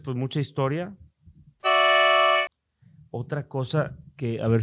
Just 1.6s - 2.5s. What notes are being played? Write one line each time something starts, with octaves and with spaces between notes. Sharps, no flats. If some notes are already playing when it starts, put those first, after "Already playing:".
F#4 D5 E5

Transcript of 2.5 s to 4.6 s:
Otra cosa que, a ver